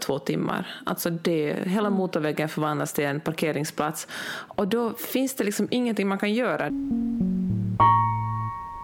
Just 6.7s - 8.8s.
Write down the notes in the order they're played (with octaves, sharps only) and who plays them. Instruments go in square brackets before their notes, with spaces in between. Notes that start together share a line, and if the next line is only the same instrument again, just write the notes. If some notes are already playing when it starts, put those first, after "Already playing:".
Already playing: [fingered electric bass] C#4
A#3
F#3
A2
[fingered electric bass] A2 [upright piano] A#5 C#6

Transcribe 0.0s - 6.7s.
två timmar. Alltså det, hela mm. motorvägen förvandlas till en parkeringsplats. Och då finns det liksom ingenting man kan göra.